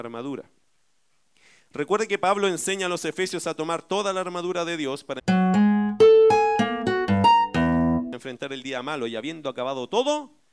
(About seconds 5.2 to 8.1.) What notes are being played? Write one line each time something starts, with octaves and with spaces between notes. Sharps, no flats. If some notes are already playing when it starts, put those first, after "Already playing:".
F#3
G#3
A4
G#5
A#3
F#4
G2
A#5
E2